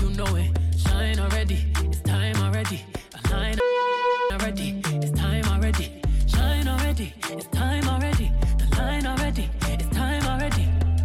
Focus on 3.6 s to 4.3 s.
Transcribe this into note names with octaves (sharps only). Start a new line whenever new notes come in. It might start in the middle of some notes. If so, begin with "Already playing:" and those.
Already playing: B4